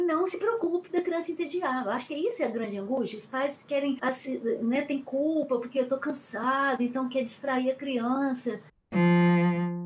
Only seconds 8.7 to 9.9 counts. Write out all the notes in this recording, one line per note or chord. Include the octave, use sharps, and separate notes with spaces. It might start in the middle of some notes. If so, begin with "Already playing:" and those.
F3